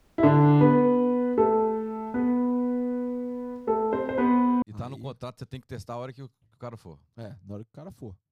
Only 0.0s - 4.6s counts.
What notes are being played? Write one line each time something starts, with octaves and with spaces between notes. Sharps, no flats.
E4
D3 D4
B3 B4
A3 A4
B3 B4
A3 A4
C4 C5
C5
B3 B4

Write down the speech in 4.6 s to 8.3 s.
E tá no Aí- contrato, você tem que testar a hora que o, que o cara for. É, na hora que o cara for.